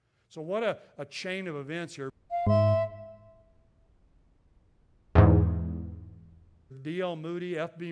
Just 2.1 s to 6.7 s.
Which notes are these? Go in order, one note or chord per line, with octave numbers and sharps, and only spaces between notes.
F5
G#2 E5 C6
E2 G#2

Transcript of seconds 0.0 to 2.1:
So, what a, a chain of events here.